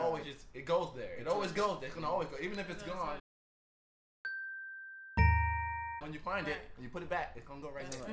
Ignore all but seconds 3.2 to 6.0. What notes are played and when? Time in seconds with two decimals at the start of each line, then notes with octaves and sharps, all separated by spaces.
4.25 G6
5.17 D#2 G#2 A#5 A#6 D7